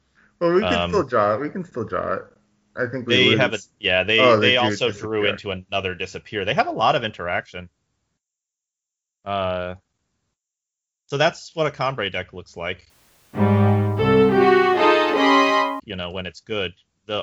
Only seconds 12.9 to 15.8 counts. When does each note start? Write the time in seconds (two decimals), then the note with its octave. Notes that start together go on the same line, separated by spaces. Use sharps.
13.34 G#2 G3
13.98 C2 A4
14.34 F#4 G4
14.76 D#4 F4 G#4 A4 D#5
15.15 C#4 G4 D#5 B5 C6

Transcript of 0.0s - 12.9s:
well, we can Um, still draw it. We can still draw it. I think we They lose. have a yeah. They Oh, they, they also drew into another disappear. They have a lot of interaction. Uh, so that's what a Combrei deck looks like.